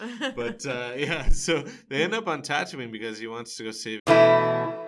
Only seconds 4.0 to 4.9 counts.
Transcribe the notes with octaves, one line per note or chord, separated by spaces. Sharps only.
B2 E3 A3 E4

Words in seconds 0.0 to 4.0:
But uh, yeah, so they end up on Tatooine because he wants to go save